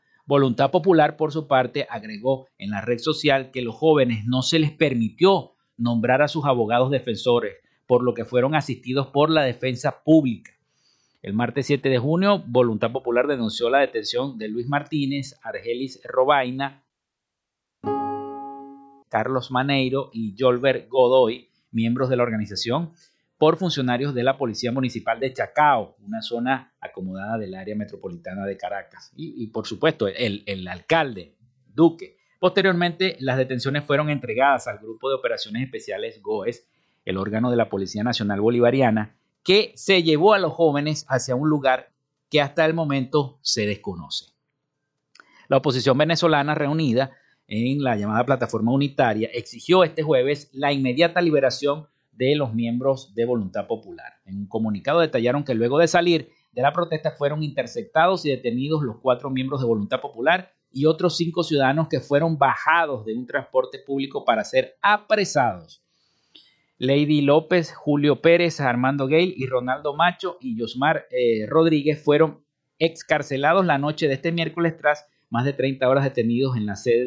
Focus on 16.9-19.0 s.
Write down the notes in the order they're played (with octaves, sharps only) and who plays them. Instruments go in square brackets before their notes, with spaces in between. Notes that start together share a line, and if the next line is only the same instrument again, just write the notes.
[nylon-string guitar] C#4 G#4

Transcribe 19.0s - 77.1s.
Carlos Maneiro y Jolbert Godoy, miembros de la organización, por funcionarios de la Policía Municipal de Chacao, una zona acomodada del área metropolitana de Caracas. Y, por supuesto, el, el alcalde, Duque. Posteriormente, las detenciones fueron entregadas al Grupo de Operaciones Especiales GOES, el órgano de la Policía Nacional Bolivariana, que se llevó a los jóvenes hacia un lugar que hasta el momento se desconoce. La oposición venezolana reunida en la llamada plataforma unitaria exigió este jueves la inmediata liberación de los miembros de Voluntad Popular. En un comunicado detallaron que luego de salir de la protesta fueron interceptados y detenidos los cuatro miembros de Voluntad Popular y otros cinco ciudadanos que fueron bajados de un transporte público para ser apresados Lady López, Julio Pérez, Armando Gale y Ronaldo Macho y Yosmar eh, Rodríguez fueron excarcelados la noche de este miércoles tras más de 30 horas detenidos en la sede